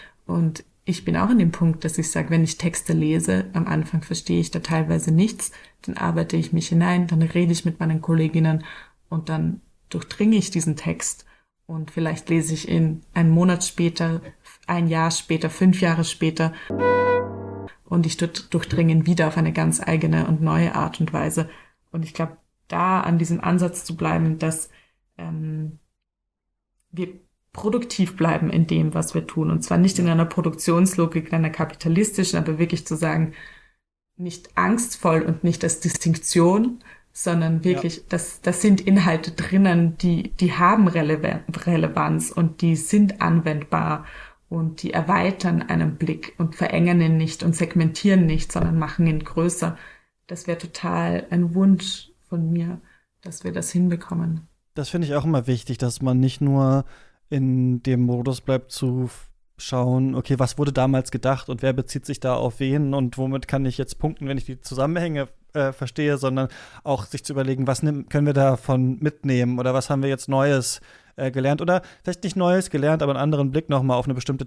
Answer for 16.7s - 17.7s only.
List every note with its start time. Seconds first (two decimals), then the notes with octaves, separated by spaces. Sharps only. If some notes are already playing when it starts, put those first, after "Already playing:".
Already playing: G2 G3 A#3 C#4 E4
16.80 B4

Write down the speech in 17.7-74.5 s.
und ich durchdringe ihn wieder auf eine ganz eigene und neue Art und Weise. Und ich glaube, da an diesem Ansatz zu bleiben, dass ähm, wir produktiv bleiben in dem, was wir tun. Und zwar nicht in einer Produktionslogik, in einer kapitalistischen, aber wirklich zu sagen, nicht angstvoll und nicht als Distinktion, sondern wirklich, ja. das, das sind Inhalte drinnen, die, die haben Relevanz und die sind anwendbar und die erweitern einen Blick und verengen ihn nicht und segmentieren nicht, sondern machen ihn größer. Das wäre total ein Wunsch von mir, dass wir das hinbekommen. Das finde ich auch immer wichtig, dass man nicht nur in dem Modus bleibt zu schauen, okay, was wurde damals gedacht und wer bezieht sich da auf wen und womit kann ich jetzt punkten, wenn ich die Zusammenhänge äh, verstehe, sondern auch sich zu überlegen, was nimm, können wir davon mitnehmen oder was haben wir jetzt Neues äh, gelernt oder vielleicht nicht Neues gelernt, aber einen anderen Blick nochmal auf eine bestimmte